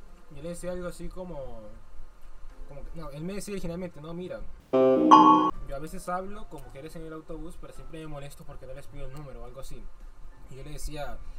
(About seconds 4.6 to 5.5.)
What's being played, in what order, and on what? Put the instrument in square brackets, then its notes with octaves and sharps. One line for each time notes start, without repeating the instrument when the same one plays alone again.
[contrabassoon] C3
B1
[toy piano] A5 C6 C#6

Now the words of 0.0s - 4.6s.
yo le decía algo así como, como que- no, él me decía originalmente, no, mira,